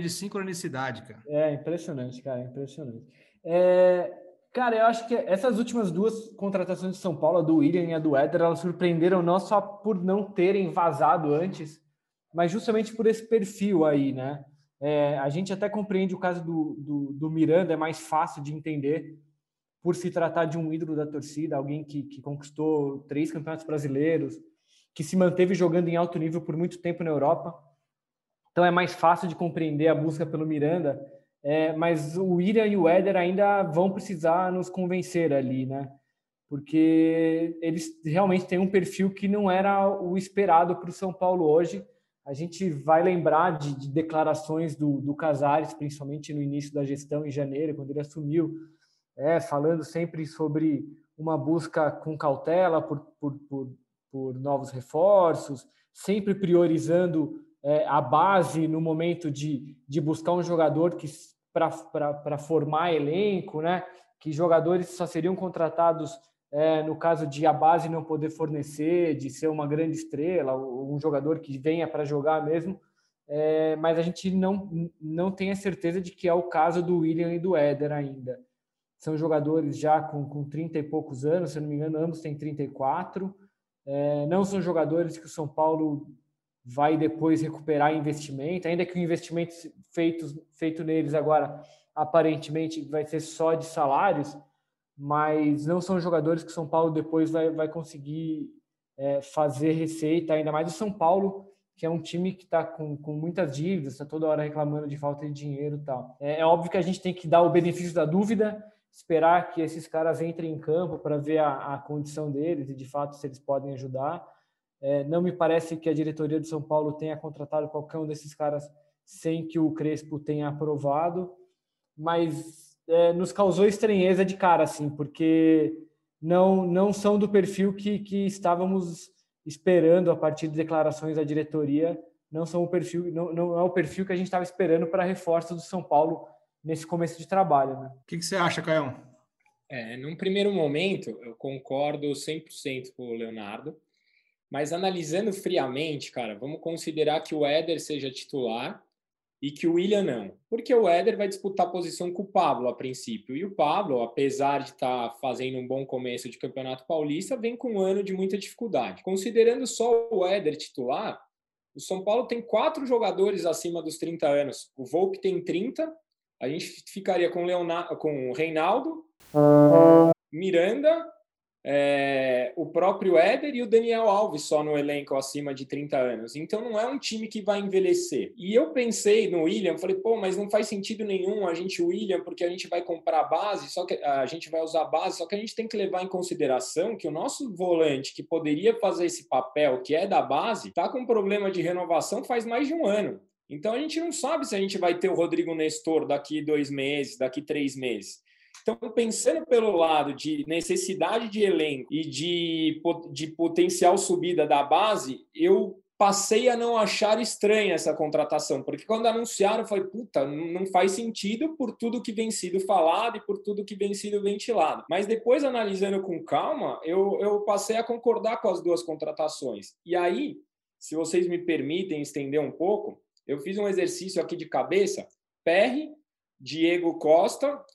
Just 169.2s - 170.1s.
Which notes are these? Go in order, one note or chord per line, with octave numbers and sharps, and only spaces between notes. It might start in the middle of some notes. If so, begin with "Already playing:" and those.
D3
E3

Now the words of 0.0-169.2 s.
de sincronicidade, cara. É impressionante, cara, é impressionante. É, cara, eu acho que essas últimas duas contratações de São Paulo, a do William e a do Éder, elas surpreenderam não só por não terem vazado antes, mas justamente por esse perfil aí, né? É, a gente até compreende o caso do, do, do Miranda, é mais fácil de entender, por se tratar de um ídolo da torcida, alguém que, que conquistou três campeonatos brasileiros, que se manteve jogando em alto nível por muito tempo na Europa. Então é mais fácil de compreender a busca pelo Miranda, é, mas o William e o Éder ainda vão precisar nos convencer ali, né? Porque eles realmente têm um perfil que não era o esperado para o São Paulo hoje. A gente vai lembrar de, de declarações do, do, Casares, principalmente no início da gestão, em janeiro, quando ele assumiu, é, falando sempre sobre uma busca com cautela por, por, por por novos reforços, sempre priorizando é, a base no momento de, de buscar um jogador que para formar elenco, né? Que jogadores só seriam contratados é, no caso de a base não poder fornecer, de ser uma grande estrela, um jogador que venha para jogar mesmo. É, mas a gente não, não tem a certeza de que é o caso do William e do Éder ainda. São jogadores já com, com 30 e poucos anos, se não me engano, ambos têm 34. É, não são jogadores que o São Paulo vai depois recuperar investimento, ainda que o investimento feito, feito neles agora aparentemente vai ser só de salários, mas não são jogadores que São Paulo depois vai, vai conseguir é, fazer receita, ainda mais o São Paulo, que é um time que está com, com muitas dívidas, está toda hora reclamando de falta de dinheiro e tal. É, é óbvio que a gente tem que dar o benefício da dúvida, esperar que esses caras entrem em campo para ver a, a, condição deles e de fato se eles podem ajudar. É, não me parece que a diretoria de São Paulo tenha contratado qualquer um desses caras sem que o Crespo tenha aprovado, mas é, nos causou estranheza de cara, assim, porque não, não são do perfil que, que estávamos esperando a partir de declarações da diretoria. Não são o perfil, não, não é o perfil que a gente estava esperando para reforço do São Paulo nesse começo de trabalho. Né? O que, que você acha, Caião? É, num primeiro momento, eu concordo 100% com o Leonardo, mas analisando friamente, cara, vamos considerar que o Éder seja titular e que o William não. Porque o Éder vai disputar posição com o Pablo a princípio. E o Pablo, apesar de estar tá fazendo um bom começo de Campeonato Paulista, vem com um ano de muita dificuldade. Considerando só o Éder titular, o São Paulo tem quatro jogadores acima dos 30 anos. O Volpe tem 30, a gente ficaria com, Leonardo, com o Reinaldo,